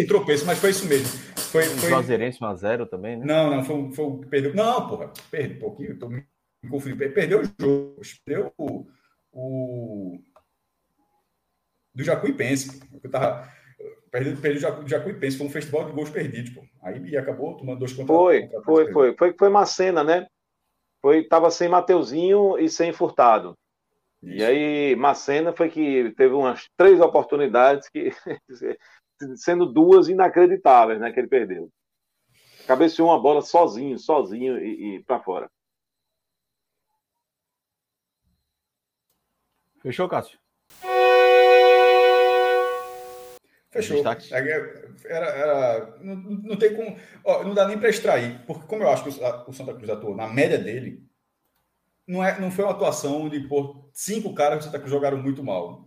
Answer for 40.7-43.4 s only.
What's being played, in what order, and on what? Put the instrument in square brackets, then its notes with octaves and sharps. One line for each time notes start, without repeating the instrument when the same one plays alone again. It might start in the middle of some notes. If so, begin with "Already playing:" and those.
[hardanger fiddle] F#4 B4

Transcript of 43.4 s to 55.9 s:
Fechou. É, era, era, não, não tem como. Ó, não dá nem para extrair, porque como eu acho que o, Santa Cruz atuou na média dele, não, é, não foi uma atuação de por cinco caras que Cruz jogaram muito mal.